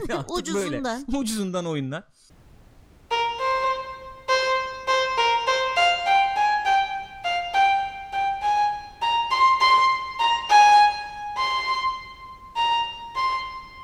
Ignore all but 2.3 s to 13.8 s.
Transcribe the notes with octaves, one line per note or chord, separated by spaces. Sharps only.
A#4
C5
C5
C5
A#4
C5
F5
G5
G#5
G5
F5
G5
G5
G#5
A#5
C6
C6
A#5
G#5
C6
A#5
C6